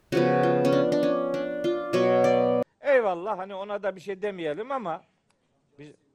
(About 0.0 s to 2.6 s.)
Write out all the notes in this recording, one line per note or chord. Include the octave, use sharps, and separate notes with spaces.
C#3 F3 B3 F#4
F4
C#4
D4
D4
C#4
D4
F4
B2 F#3 B3 C#5
D5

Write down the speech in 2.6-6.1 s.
Eyvallah hani ona da bir şey demeyelim ama